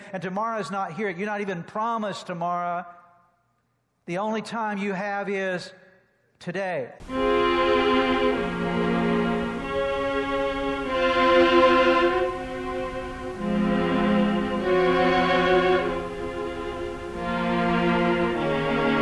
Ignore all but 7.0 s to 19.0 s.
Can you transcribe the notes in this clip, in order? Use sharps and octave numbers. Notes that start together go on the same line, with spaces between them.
C4 F4 G#4
F3 A#3 C#4 G#4
C#4 G#4 C#5
C4 F4 C5
C4 F#4 C5
F3 G#3 C4
F3 C4 F#4 C#5
C4 F4 G#4
F3 A#3 F4
D#3 A#3 C#4 G#4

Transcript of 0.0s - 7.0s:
And tomorrow is not here. You're not even promised tomorrow. The only time you have is today.